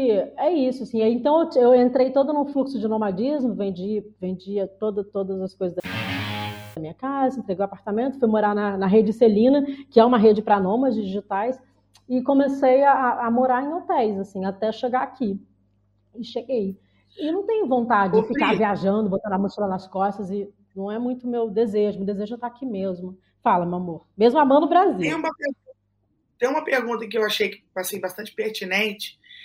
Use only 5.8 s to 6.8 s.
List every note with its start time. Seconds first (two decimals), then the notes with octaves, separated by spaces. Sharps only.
5.85 F#2
5.93 A2
6.00 G2
6.08 C#3
6.16 G#2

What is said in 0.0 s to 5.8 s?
É isso, assim. Então, eu entrei todo num fluxo de nomadismo, vendi, vendia todo, todas as coisas da